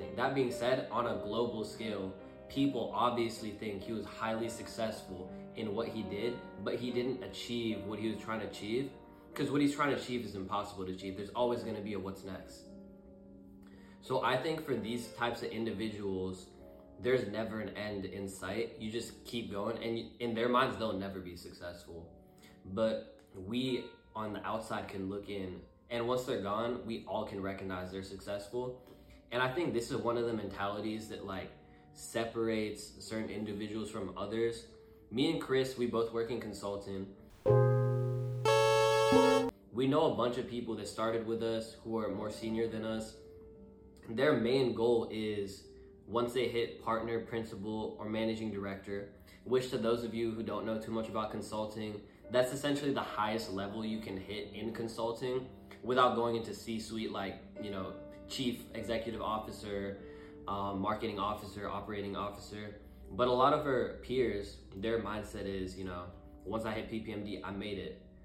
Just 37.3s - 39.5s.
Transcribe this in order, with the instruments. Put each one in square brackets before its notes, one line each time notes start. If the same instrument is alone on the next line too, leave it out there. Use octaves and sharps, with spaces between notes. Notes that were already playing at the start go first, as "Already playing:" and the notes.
[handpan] B2 G#4 C5
[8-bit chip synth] A4 C#5
[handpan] C4 A#4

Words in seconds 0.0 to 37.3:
thing. That being said, on a global scale, people obviously think he was highly successful in what he did, but he didn't achieve what he was trying to achieve. Because what he's trying to achieve is impossible to achieve. There's always going to be a what's next. So I think for these types of individuals, there's never an end in sight. You just keep going, and in their minds, they'll never be successful. But we on the outside can look in, and once they're gone, we all can recognize they're successful. And I think this is one of the mentalities that like separates certain individuals from others. Me and Chris, we both work in consulting.